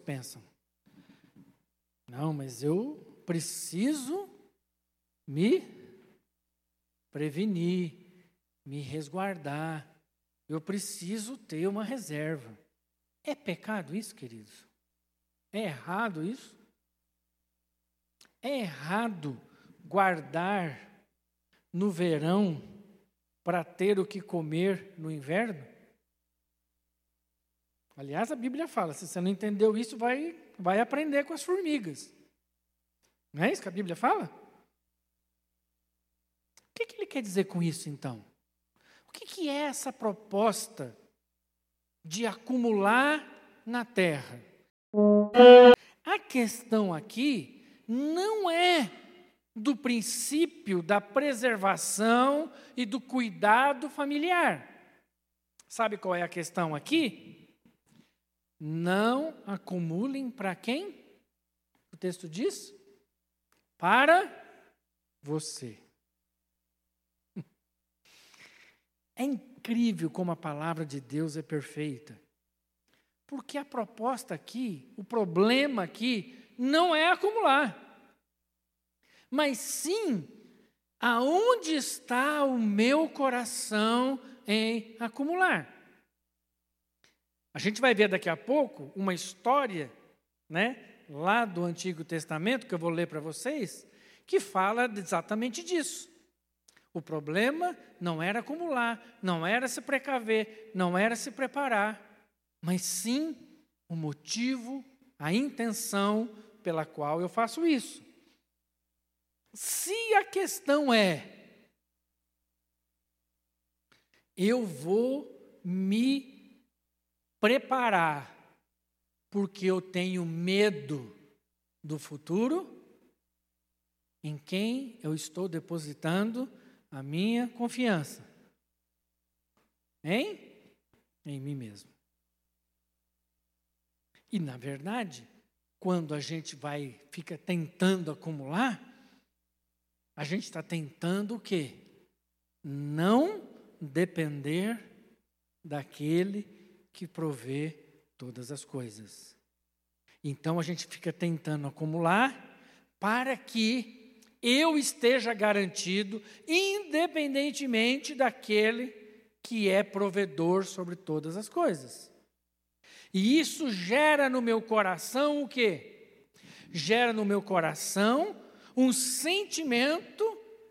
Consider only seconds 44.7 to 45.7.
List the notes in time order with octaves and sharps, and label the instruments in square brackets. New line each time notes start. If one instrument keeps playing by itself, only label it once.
[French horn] G#3
[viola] B3 [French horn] B4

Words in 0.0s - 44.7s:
pensam? Não, mas eu preciso me prevenir, me resguardar. Eu preciso ter uma reserva. É pecado isso, queridos? É errado isso? É errado guardar no verão para ter o que comer no inverno? Aliás, a Bíblia fala: se você não entendeu isso, vai, vai aprender com as formigas. Não é isso que a Bíblia fala? O que, que ele quer dizer com isso, então? O que, que é essa proposta de acumular na terra?